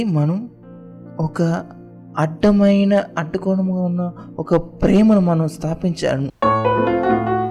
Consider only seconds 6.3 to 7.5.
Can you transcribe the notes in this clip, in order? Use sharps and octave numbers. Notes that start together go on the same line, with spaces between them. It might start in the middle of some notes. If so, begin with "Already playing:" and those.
A2 C#5
B4
F3 A3 C4
F4
F#4
A2 F4
F#4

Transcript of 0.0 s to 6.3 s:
మనం ఒక అడ్డమైన అడ్డకోణంగా ఉన్న ఒక ప్రేమను మనం స్థాపించ